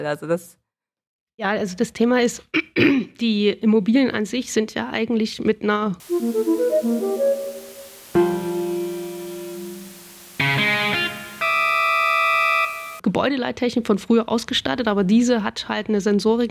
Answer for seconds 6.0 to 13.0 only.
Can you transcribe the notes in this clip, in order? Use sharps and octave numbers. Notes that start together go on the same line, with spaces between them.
F4
A#3
A4
E4
B4
D#5
A#3
G4
C#5
F3 G3 F4
C#3
G#3
F4
E5 D6 D#6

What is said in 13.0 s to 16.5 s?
Gebäudeleittechnik von früher ausgestattet, aber diese hat halt eine Sensorik